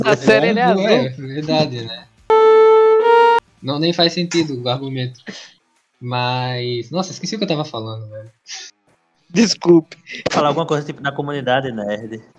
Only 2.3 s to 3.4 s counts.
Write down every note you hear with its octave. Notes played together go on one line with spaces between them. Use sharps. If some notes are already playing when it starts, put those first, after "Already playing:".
Already playing: A4
A#4